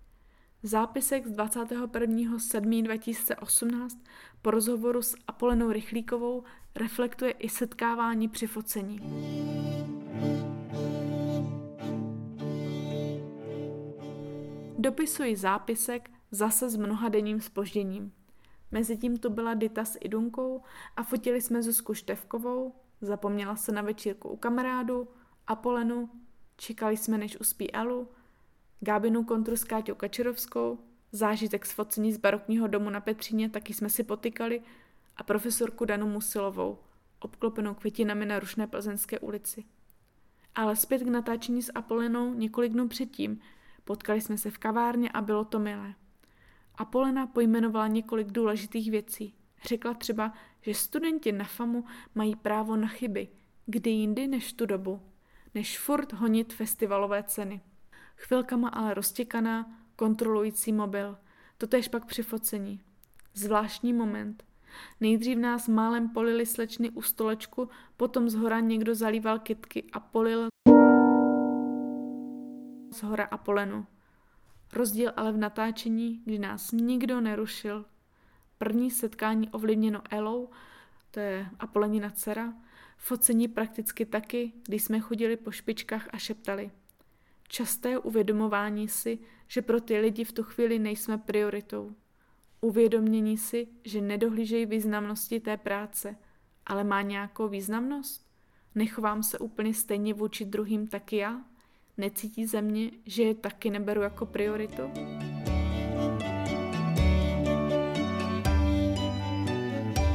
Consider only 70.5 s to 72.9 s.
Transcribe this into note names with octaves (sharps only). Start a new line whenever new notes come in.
B3 D4 A#4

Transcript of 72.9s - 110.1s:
z hora Apolenu. Rozdíl ale v natáčení, kdy nás nikdo nerušil. První setkání ovlivněno Elou, to je Apolenina dcera, focení prakticky taky, když jsme chodili po špičkách a šeptali. Časté uvědomování si, že pro ty lidi v tu chvíli nejsme prioritou. Uvědomění si, že nedohlížejí významnosti té práce, ale má nějakou významnost? Nechovám se úplně stejně vůči druhým taky já? Necítí ze mě, že je taky neberu jako prioritu?